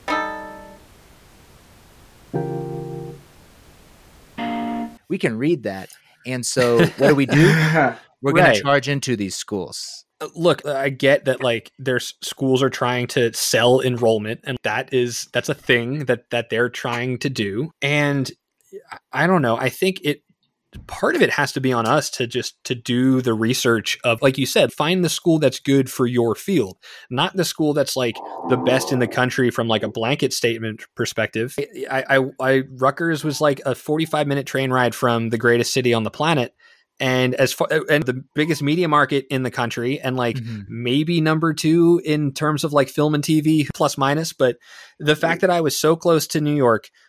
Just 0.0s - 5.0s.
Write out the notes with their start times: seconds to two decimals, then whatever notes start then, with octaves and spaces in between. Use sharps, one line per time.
0.08 G3 D#4 A4
2.34 C#3 E3 F4 G4 A#4 G5
4.38 A#3 D4 F#4 G#4 D5 F5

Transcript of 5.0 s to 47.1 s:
We can read that. And so what do we do? We're going to charge into these schools. Uh, look i get that like there's schools are trying to sell enrollment and that is that's a thing that that they're trying to do and I- i don't know i think it part of it has to be on us to just to do the research of like you said find the school that's good for your field not the school that's like the best in the country from like a blanket statement perspective i i, I Rutgers was like a 45 minute train ride from the greatest city on the planet and as far uh, and the biggest media market in the country and like mm-hmm. maybe number two in terms of like film and TV plus minus. But the fact that I was so close to New York,